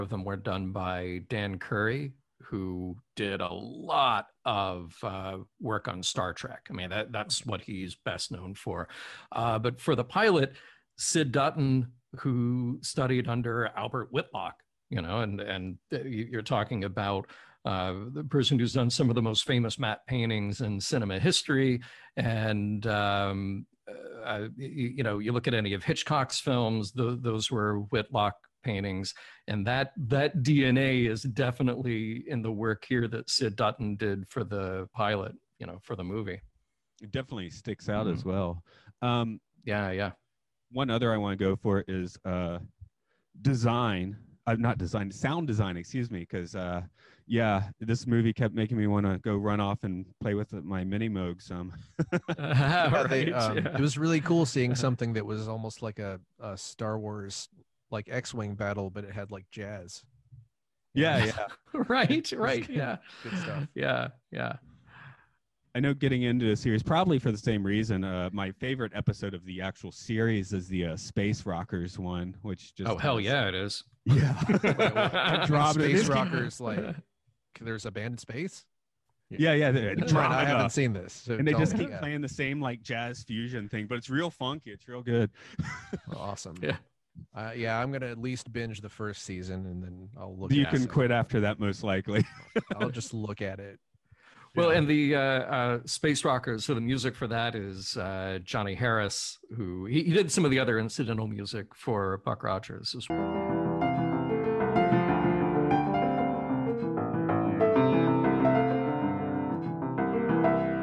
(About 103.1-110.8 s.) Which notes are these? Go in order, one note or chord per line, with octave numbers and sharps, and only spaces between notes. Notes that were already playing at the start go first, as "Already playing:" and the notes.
Already playing: E2 E3 F5
G3
G3
E3
E2
C3 F5
E3
C3
A3
A3
C2
F3 F5
F3
D2
F3
D2
D3
D2 G5
G3
F5
C4
C4 F5
C4
C3
A#3
E3
A1
E3
A1
G2
A3 E5
C3
E3
C3
C2
C3 E5
A3 F5
C4
D3
G2
D3
D3
E3
E3
C3
C2
A#3
E3
C2 E5